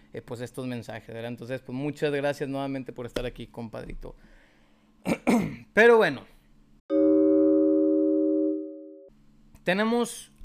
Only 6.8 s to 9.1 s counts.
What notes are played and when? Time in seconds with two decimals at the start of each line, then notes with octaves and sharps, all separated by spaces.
6.90 D#4 G4 C#5